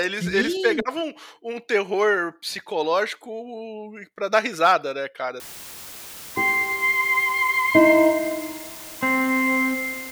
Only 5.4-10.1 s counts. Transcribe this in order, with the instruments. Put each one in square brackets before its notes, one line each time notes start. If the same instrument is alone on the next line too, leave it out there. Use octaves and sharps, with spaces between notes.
[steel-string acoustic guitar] G4 [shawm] C6
[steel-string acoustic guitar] D#4 E4
[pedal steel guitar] C4 [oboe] C6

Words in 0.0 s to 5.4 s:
Eles, eles pegavam um, um terror psicológico pra dar risada, né, cara?